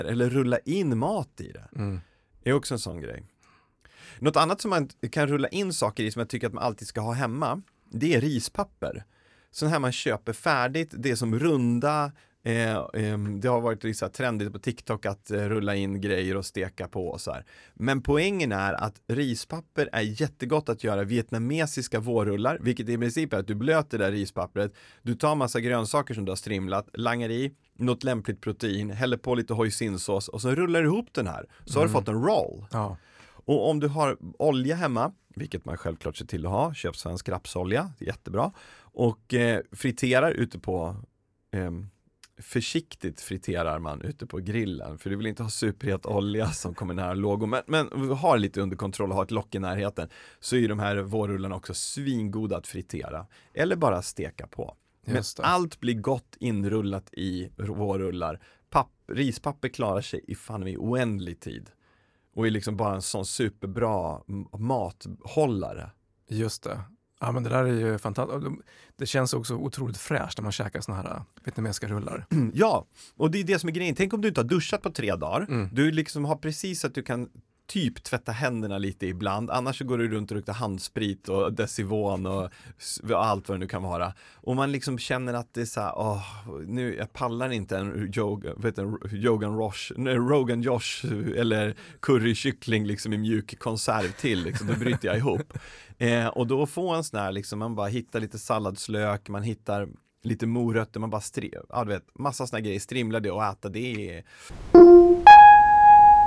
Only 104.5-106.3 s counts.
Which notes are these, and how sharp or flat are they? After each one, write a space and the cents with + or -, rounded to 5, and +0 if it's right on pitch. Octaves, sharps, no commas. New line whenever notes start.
F4 -5
G#5 +0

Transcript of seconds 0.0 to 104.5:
Eller rulla in mat i det. Mm. är också en sån grej. Något annat som man kan rulla in saker i som jag tycker att man alltid ska ha hemma, det är rispapper. Sån här man köper färdigt, det är som runda, eh, ehm, det har varit här trendigt på TikTok att eh, rulla in grejer och steka på och så här. Men poängen är att rispapper är jättegott att göra vietnamesiska vårrullar, vilket i princip är att du blöter det där rispappret, du tar massa grönsaker som du har strimlat, langar i, något lämpligt protein, häller på lite hoisinsås och så rullar du ihop den här. Så har du Mm. fått en roll. Ja. Och om du har olja hemma, vilket man självklart ser till att ha, köp svensk rapsolja, jättebra. Och eh, friterar ute på, ehm, försiktigt friterar man ute på grillen, för du vill inte ha superhet olja som kommer nära lågor. Men, men har lite under kontroll och har ett lock i närheten, så är de här vårrullarna också svingoda att fritera. Eller bara steka på. Men allt blir gott inrullat i vårrullar. Papp, rispapper klarar sig i fan i oändlig tid. Och är liksom bara en sån superbra mathållare. Just det. Ja men det där är ju fantastiskt. Det känns också otroligt fräscht när man käkar såna här äh, vietnamesiska rullar. Ja, och det är det som är grejen. Tänk om du inte har duschat på tre dagar. Mm. Du liksom har precis att du kan typ tvätta händerna lite ibland. Annars så går du runt och luktar handsprit och Desivon och och allt vad det nu kan vara. Och man liksom känner att det är så här, åh, nu, jag pallar inte en Jogan, vet du, Rosh, nej, Rogan Josh eller currykyckling liksom i mjuk konserv till, liksom, då bryter jag ihop. Eh, och då få en sån här, liksom, man bara hittar lite salladslök, man hittar lite morötter, man bara stri- ja, du vet, massa såna grejer, strimla det och äta det.